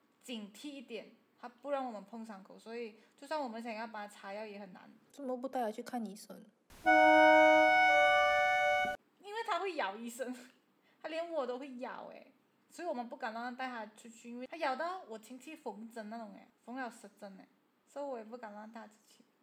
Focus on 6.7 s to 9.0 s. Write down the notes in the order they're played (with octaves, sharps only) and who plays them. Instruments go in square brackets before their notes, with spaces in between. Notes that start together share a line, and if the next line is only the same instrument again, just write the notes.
[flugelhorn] D#4 [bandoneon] F#5
[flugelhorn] D5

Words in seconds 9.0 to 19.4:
因为它会咬医生，它连我都会咬诶，所以我们不敢让它带它出去，因为它咬到我亲戚缝针那种诶，缝了十针诶，所以我也不敢让它出去。